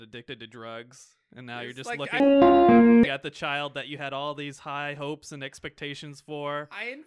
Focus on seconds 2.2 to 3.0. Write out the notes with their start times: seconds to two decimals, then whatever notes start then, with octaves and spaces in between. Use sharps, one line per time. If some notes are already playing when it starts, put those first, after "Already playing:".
Already playing: C#4
2.42 F4
2.69 A#3